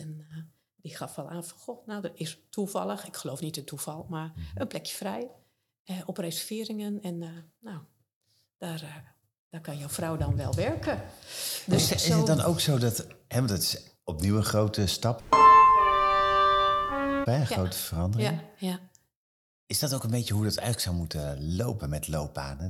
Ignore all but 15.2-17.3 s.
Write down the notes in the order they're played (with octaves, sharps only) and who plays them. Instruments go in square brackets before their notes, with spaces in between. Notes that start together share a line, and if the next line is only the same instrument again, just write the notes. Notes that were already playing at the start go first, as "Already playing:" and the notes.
[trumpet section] A4 [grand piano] C6
[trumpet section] G4 D5
C#4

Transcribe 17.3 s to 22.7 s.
hè, een Ja. grote verandering. Ja, ja. Is dat ook een beetje hoe dat eigenlijk zou moeten lopen met loopbanen?